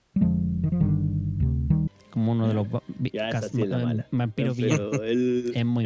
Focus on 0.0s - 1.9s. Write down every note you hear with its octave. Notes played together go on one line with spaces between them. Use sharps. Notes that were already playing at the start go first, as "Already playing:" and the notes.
G3
F1 F2 D3 F3 G#3
D#3
F3
G1 G2 D3 D#3 G3
D2 C3
D#3 G3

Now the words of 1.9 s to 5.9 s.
Como uno de los Ya, esa sí es la eh, mala. vampiros. Pero el- Es muy